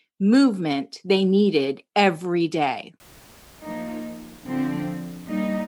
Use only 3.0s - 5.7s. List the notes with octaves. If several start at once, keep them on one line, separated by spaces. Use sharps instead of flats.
F3 A#3 D#4
D3 F3 C4
G3 A#3 D#4